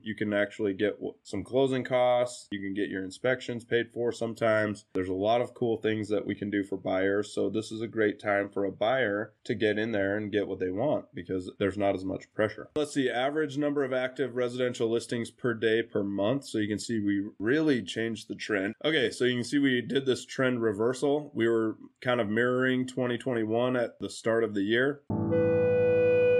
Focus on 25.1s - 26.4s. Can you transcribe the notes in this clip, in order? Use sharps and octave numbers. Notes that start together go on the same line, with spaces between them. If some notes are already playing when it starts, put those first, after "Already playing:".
Already playing: A1 G2 E3 A3
B4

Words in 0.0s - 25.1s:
You can actually get some closing costs. You can get your inspections paid for sometimes. There's a lot of cool things that we can do for buyers. So this is a great time for a buyer to get in there and get what they want because there's not as much pressure. Let's see, average number of active residential listings per day per month. So you can see we really changed the trend. Okay, so you can see we did this trend reversal. We were kind of mirroring 2021 at the start of the year.